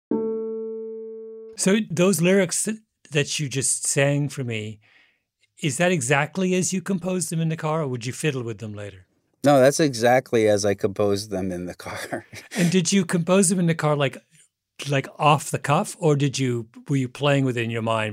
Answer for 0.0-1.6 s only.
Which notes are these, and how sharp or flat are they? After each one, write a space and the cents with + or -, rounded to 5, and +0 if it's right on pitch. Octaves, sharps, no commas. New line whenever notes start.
A3 +20